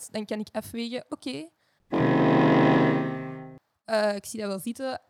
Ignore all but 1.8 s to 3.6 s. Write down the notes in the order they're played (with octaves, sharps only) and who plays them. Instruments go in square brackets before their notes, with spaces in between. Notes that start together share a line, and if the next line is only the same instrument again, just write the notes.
[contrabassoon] F#1 [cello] C3 D#3